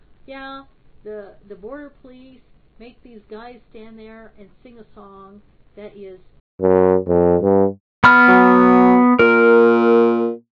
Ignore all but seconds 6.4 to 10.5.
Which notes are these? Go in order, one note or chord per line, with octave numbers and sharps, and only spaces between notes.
F#2
F2
G2
B3 B5 F6
F#3
A#2 A#4